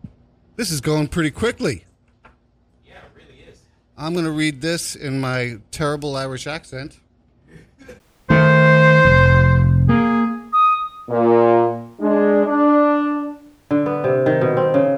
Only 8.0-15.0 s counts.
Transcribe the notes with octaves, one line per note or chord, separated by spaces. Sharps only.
D#3 A3 C5
F1
A#3 G#4
D#6
A#2
G#3 D4
D4
D3
B3
C3
D#3
B2
C4
C#3